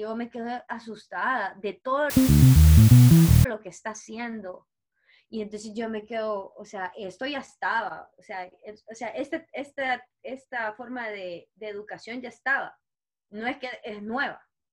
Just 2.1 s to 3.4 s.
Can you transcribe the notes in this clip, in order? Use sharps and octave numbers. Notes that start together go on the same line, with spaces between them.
C4
D2
C3
D#2
A2
B2
E3
D#1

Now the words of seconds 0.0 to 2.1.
yo me quedo asustada de todo